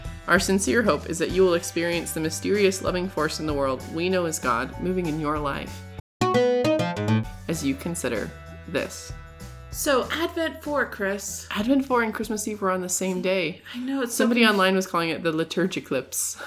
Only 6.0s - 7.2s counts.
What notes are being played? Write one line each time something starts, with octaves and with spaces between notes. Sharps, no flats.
F#4
B3
D#4
F3
G#2
A2